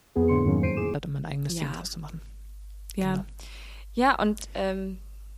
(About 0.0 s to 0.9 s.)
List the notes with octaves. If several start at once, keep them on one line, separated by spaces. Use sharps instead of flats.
F2 B3 G#4
A2 D3 C6 C#7
F2 G#2 D#3 F#3 A#3 C#4
E2 C5 C7 D7 D#7
A2 G#4 D6 E7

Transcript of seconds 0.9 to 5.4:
hat, um mein eigenes Ja. Ding draus zu machen. Ja. Genau. Ja, und ähm,